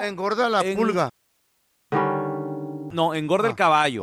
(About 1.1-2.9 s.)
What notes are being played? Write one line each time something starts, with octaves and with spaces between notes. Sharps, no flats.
D3 D#3 G3 C#4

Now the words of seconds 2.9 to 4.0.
No, engorda el Ah. caballo.